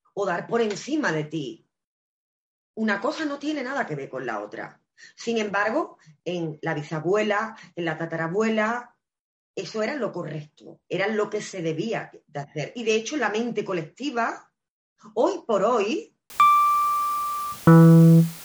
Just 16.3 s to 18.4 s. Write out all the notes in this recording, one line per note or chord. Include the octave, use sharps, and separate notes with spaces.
D6
E3